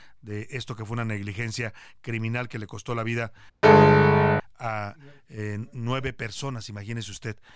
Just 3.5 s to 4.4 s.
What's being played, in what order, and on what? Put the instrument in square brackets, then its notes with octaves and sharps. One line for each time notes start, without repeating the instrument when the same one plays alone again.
[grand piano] G1 G#3 A4